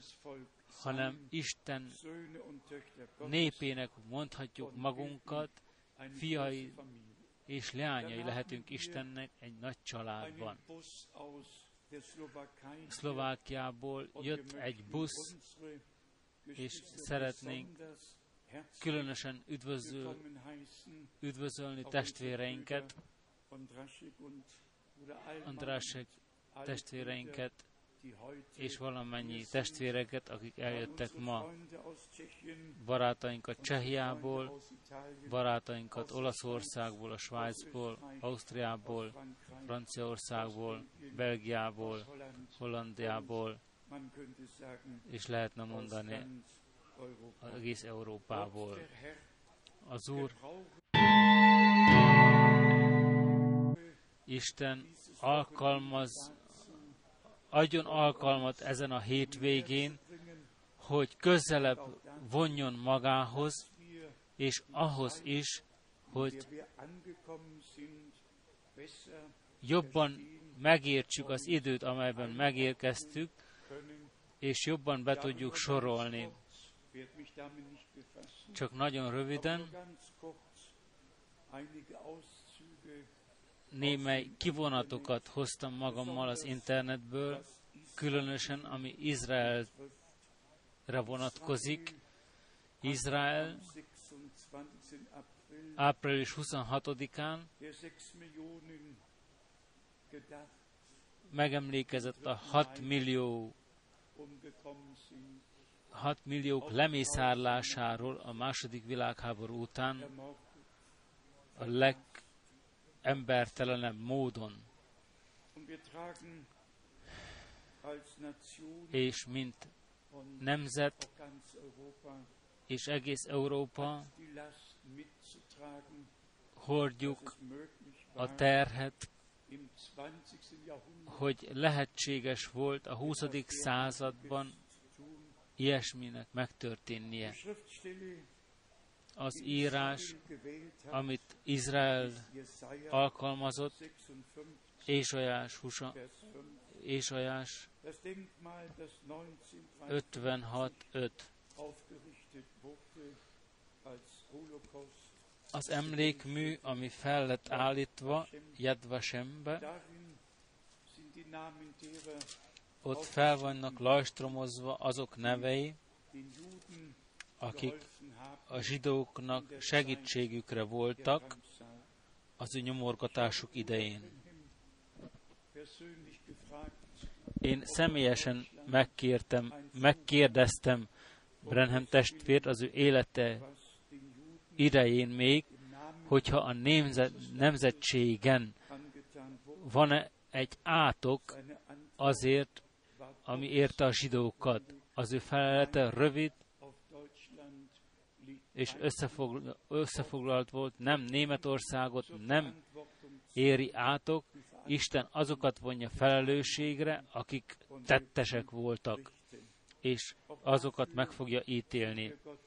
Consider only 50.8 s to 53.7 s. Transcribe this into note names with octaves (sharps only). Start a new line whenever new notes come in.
G#3 A#4 A5 B6
B2 D3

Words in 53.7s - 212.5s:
Isten alkalmaz, adjon alkalmat ezen a hétvégén, hogy közelebb vonjon magához, és ahhoz is, hogy jobban megértsük az időt, amelyben megérkeztük, és jobban be tudjuk sorolni. Csak nagyon röviden, némely kivonatokat hoztam magammal az internetből, különösen ami Izraelre betrifft. vonatkozik. Izrael Am 26. April április 26-án der 6 Millionen gedacht megemlékezett a 6 millió umgekommen sind, 6 milliók lemészárlásáról a második világháború után a legembertelenebb módon, és mint nemzet és egész Európa hordjuk a terhet, im 20. Jahrhundert hogy lehetséges volt a 20. században ilyesminek megtörténnie. Az írás, amit Izrael alkalmazott, 56, Ésajás, Husa, Vers 5. Ésajás Das Denkmal, das 1953 56.5. aufgerichtet wurde als Holocaust, Az emlékmű, ami fel lett állítva Jedvasembe, ott fel vannak lajstromozva azok nevei, akik a zsidóknak segítségükre voltak az ő nyomorgatásuk idején. Én személyesen megkértem, megkérdeztem Brenham testvért az ő élete idején még, hogyha a nemzet, nemzetségen van-e egy átok azért, ami érte a zsidókat. Az ő felelete rövid és összefoglalt volt, nem Németországot, nem éri átok, Isten azokat vonja felelősségre, akik tettesek voltak, és azokat meg fogja ítélni.